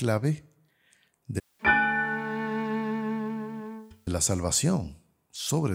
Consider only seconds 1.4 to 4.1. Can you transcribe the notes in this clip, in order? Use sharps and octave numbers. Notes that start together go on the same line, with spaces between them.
D2 A3 G#5 F#6 A6 D7